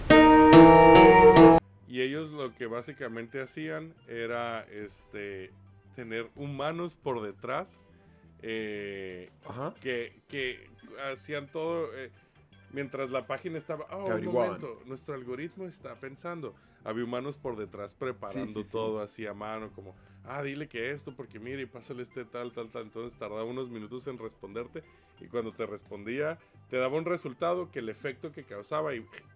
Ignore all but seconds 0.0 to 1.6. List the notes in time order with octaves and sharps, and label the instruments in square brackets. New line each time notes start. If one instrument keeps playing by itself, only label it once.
[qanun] D#4 [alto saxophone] A#4
[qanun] E3
F#3
E3